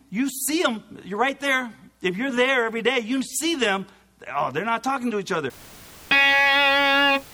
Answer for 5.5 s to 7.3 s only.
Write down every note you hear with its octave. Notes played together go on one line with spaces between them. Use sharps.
C#4